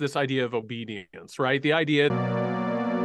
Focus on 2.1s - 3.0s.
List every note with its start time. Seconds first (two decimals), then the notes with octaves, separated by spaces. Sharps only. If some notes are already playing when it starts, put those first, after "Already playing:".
Already playing: B2 F#3 A#3 D5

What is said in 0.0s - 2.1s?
this idea of obedience, right? The idea